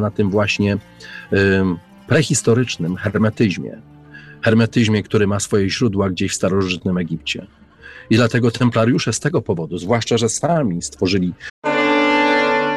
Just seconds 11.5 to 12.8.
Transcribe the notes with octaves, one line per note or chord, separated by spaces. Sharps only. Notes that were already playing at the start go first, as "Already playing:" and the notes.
D3 B3 C#4 D4